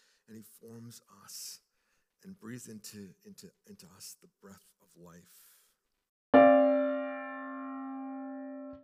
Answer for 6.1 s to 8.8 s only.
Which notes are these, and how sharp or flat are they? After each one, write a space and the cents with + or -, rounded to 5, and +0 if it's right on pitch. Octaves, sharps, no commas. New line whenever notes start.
C4 +35 D5 +0 F5 -10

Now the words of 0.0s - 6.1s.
and he forms us and breathes into, into, into us the breath of life.